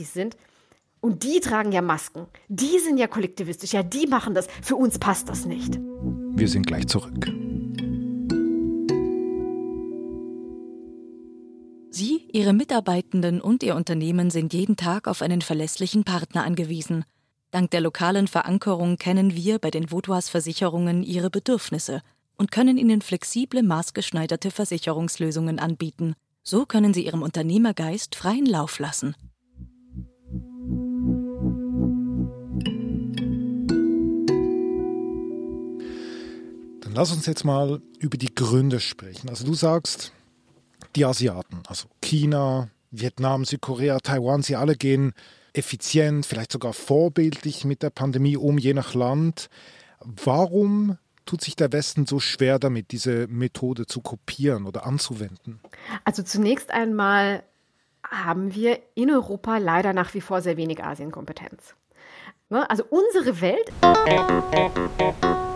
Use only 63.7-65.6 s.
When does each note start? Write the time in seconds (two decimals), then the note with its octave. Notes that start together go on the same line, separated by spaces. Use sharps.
63.83 F2 F4
63.95 A4
64.06 D#3 F#3
64.18 F#4
64.29 F2
64.53 D#3 F#3
64.76 F2
64.99 D#3 F#3
65.23 F2 F#4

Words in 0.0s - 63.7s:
sind. Und die tragen ja Masken. Die sind ja kollektivistisch. Ja, die machen das. Für uns passt das nicht. Wir sind gleich zurück. Sie, Ihre Mitarbeitenden und Ihr Unternehmen sind jeden Tag auf einen verlässlichen Partner angewiesen– Dank der lokalen Verankerung kennen wir bei den Vaudois Versicherungen ihre Bedürfnisse und können ihnen flexible, maßgeschneiderte Versicherungslösungen anbieten. So können sie ihrem Unternehmergeist freien Lauf lassen. Dann lass uns jetzt mal über die Gründe sprechen. Also du sagst, die Asiaten, also China, Vietnam, Südkorea, Taiwan, sie alle gehen effizient, vielleicht sogar vorbildlich mit der Pandemie um, je nach Land. Warum tut sich der Westen so schwer damit, diese Methode zu kopieren oder anzuwenden? Also zunächst einmal haben wir in Europa leider nach wie vor sehr wenig Asienkompetenz. Ne? Also unsere Welt